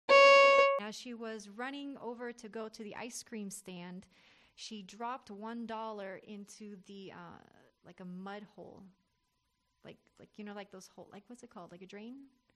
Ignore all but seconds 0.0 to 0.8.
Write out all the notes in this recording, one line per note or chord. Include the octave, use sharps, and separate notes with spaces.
C#5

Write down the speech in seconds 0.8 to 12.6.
as she was running over to go to the ice cream stand, she dropped one dollar into the uh, like a mud hole. Like like you know like those hole like what's it called? Like a drain?